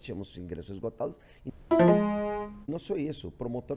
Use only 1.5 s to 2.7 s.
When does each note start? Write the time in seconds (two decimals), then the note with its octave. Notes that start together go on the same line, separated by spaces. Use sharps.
1.71 E4
1.79 F3
1.88 G#3